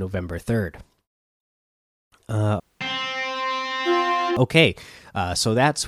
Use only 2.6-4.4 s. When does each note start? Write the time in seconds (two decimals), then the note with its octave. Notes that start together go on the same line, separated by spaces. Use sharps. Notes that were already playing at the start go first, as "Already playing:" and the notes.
2.81 C4
3.85 F4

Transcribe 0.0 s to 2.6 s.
November 3rd. Uh,